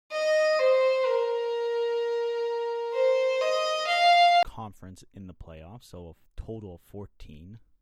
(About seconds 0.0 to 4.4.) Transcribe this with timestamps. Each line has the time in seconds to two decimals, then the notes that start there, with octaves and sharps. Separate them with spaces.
0.12 D#5
0.59 C5
1.06 A#4
2.94 C5
3.41 D#5
3.87 F5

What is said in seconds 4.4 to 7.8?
conference in the playoffs, so a total of 14.